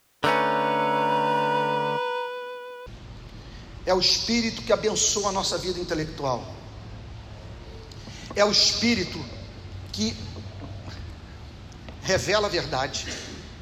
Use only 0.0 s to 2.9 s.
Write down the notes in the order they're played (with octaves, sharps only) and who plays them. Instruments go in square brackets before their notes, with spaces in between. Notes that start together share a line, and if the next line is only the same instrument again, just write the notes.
[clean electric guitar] D3 A3 C#4 [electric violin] B4 [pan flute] A#5